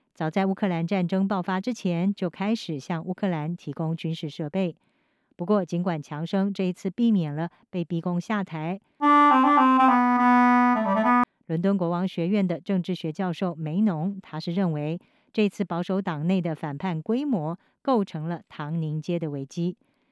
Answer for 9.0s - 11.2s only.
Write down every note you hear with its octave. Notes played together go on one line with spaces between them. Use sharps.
D4
C4
D4
C4
C4
B3
B3
A3
G3
A3
B3